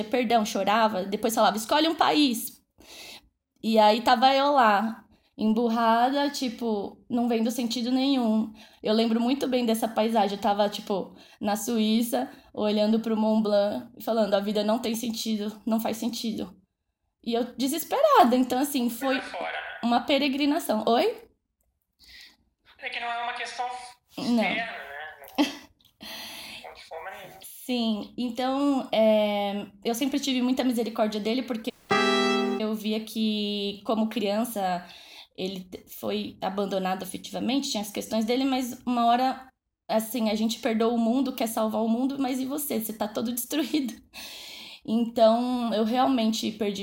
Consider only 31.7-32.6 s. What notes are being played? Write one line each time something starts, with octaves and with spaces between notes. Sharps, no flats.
G#3 A#3 B3 G4 G#4 E5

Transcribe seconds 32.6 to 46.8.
eu via que, como criança, ele foi abandonado afetivamente, tinha as questões dele, mas uma hora, assim, a gente perdoa o mundo, quer salvar o mundo, mas e você? Você tá todo destruído. Então, eu realmente perdi